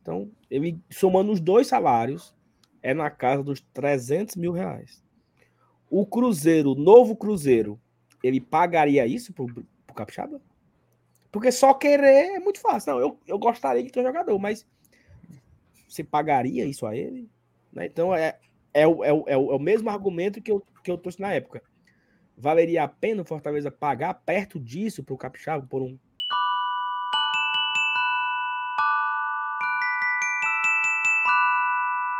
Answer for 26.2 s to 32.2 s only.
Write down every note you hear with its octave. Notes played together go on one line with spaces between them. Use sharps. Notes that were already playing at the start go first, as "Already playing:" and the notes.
Already playing: F#7
B5 D6 F#6
A5 D6 F#6 F#7
E7
F#7
E7
B5 F#6
A5 D6 F#6
B5 F#6 D7
B6
B6
D7
A5 E6 E7
E7
E7
E7
B5 D6 F#6